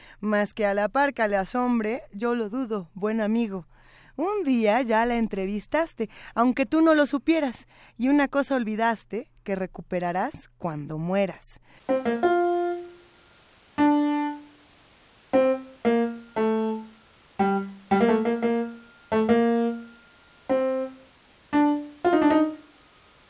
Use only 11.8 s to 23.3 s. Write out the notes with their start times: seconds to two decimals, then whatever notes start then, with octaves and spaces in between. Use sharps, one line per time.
11.89 C4
12.05 A#3
12.23 F4
13.78 D4
15.33 C4
15.85 A#3
16.36 A3
17.39 G3
17.91 G3
18.01 A#3
18.08 A3
18.25 A#3
18.42 A#3
19.12 A3
19.29 A#3
20.49 C4
21.53 D4
22.04 F4
22.13 D#4
22.22 D4
22.30 D#4